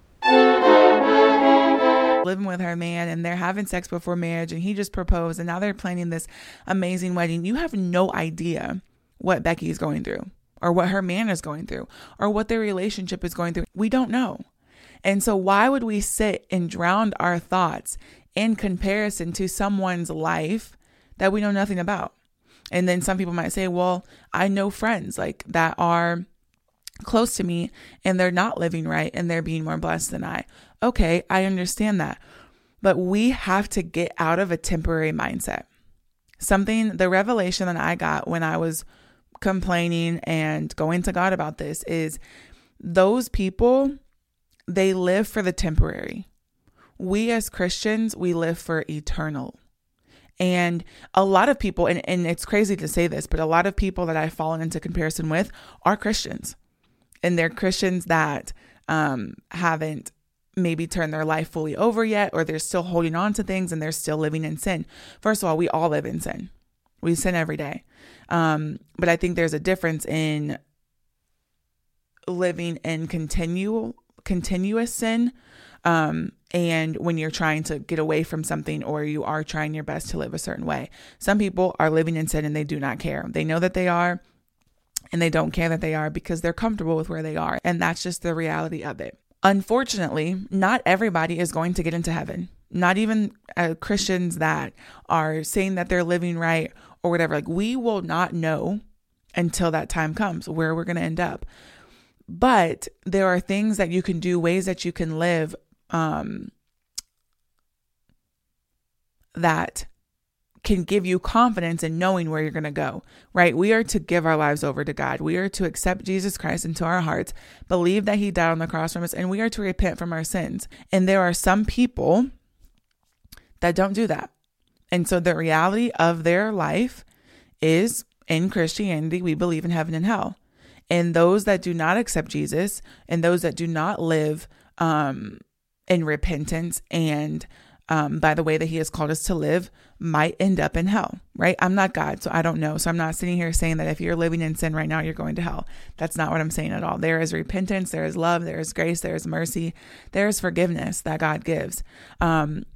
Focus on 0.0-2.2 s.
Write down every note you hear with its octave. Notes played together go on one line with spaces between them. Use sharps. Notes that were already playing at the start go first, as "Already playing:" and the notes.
C4 F#4 A4 A5
A3 D#4 F#4 A4 C5
A3 C#4 E4 A4
C#4 E4 G#4
C4 E4 A4